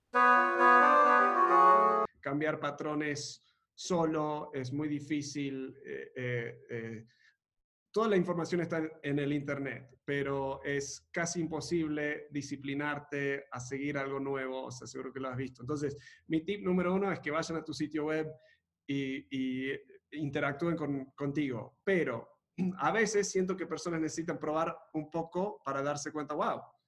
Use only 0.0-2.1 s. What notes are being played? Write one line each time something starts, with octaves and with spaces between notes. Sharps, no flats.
B3 B4 C#5
F4
B3 B4 C#5
D4 C5 D5
B3 B4 C#5
G4
F4
F#4
F#3 F#4 G#4
A3